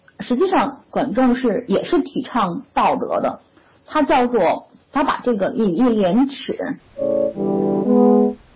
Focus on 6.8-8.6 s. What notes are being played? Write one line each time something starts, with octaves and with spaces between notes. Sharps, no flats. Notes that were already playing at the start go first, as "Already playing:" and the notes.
A2 C#3 C#5 D5
B2 D3 E3 G3
G#3 B3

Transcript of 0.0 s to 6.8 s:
实际上管仲是也是提倡道德的。他叫做，他把这个礼义廉耻